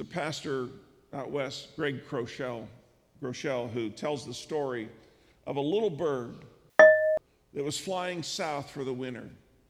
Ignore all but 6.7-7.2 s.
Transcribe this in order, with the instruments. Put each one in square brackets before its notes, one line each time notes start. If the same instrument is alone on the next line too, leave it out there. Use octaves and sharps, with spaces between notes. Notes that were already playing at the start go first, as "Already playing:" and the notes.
[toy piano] D#5